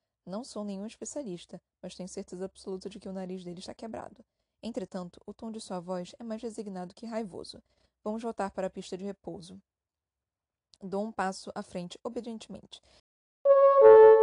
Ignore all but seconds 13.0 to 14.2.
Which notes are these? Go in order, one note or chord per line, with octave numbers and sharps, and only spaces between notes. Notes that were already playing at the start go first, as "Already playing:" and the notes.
C#5
A4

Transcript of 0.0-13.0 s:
Não sou nenhum especialista, mas tenho certeza absoluta de que o nariz dele está quebrado. Entretanto, o tom de sua voz é mais resignado que raivoso. Vamos voltar para a pista de repouso. Dou um passo à frente obedientemente.